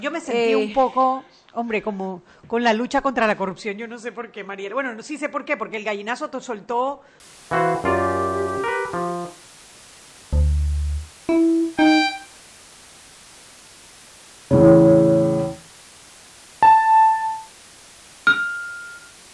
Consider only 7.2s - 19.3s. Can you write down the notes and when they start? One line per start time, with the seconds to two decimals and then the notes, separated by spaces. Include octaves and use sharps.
7.51 E3 F#4 C5 F5
7.84 F#2 F4 G4 D5
8.64 A#4 B4
8.93 F3
10.33 D2
11.29 E4
11.79 D#4 G5
14.51 E2 A2 C#3
16.63 A5
18.27 F6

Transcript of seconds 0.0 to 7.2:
Yo me sentí eh, un poco, hombre, como con la lucha contra la corrupción. Yo no sé por qué, Mariela. Bueno, no, sí sé por qué, porque el gallinazo te soltó